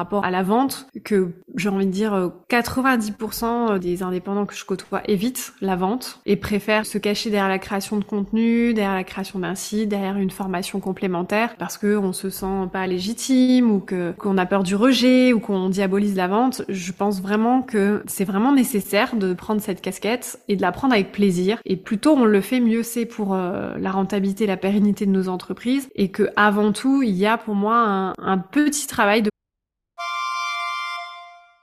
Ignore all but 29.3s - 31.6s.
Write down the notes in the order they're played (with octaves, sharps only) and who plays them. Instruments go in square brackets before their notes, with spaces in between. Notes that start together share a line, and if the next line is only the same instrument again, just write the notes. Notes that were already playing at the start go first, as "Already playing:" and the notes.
[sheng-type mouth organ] F5 C6 D6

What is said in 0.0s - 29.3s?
rapport à la vente, que j'ai envie de dire 90% euh, des indépendants que je côtoie évitent la vente et préfèrent se cacher derrière la création de contenu, derrière la création d'un site, derrière une formation complémentaire parce que on se sent pas légitime ou que qu'on a peur du rejet ou qu'on diabolise la vente. Je pense vraiment que c'est vraiment nécessaire de prendre cette casquette et de la prendre avec plaisir. Et plus tôt on le fait, mieux c'est pour euh, la rentabilité, la pérennité de nos entreprises et que avant tout, il y a pour moi un, petit travail de